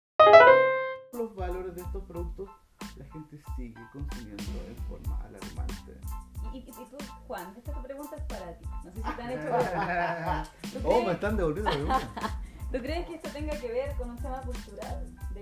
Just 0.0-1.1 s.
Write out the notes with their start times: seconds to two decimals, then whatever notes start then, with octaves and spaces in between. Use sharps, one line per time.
0.19 D#5
0.26 G#4
0.33 E5
0.40 B4
0.47 C5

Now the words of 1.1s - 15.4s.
los valores de estos productos, la gente sigue consumiendo en forma alarmante. Y, y- y tú, Juan, esta pregunta es para ti. No sé si te han hecho... ¿Tú Oh, me están devolviendo de una. ¿Tú crees que esto tenga que ver con un tema cultural? De,